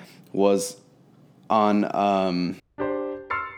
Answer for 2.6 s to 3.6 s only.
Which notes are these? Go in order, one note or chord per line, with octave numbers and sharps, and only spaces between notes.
D4 G4 C5
C6 E6 F6 A6 C7 C#7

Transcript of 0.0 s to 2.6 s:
was on um,